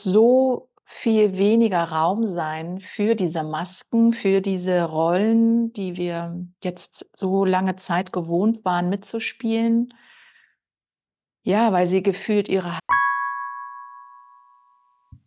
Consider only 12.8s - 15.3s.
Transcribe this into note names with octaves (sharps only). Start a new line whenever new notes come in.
B5 C#6 G#6